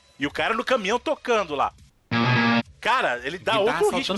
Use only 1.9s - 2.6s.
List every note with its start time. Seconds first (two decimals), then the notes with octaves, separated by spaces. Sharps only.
2.12 A#2
2.24 B2
2.35 A#2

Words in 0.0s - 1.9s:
E o cara no caminhão tocando lá.